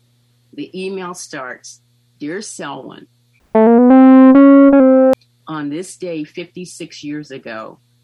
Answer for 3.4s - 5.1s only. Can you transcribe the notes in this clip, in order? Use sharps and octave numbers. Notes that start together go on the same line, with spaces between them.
A3
A#3
B3
C4
C#4
C#4
C4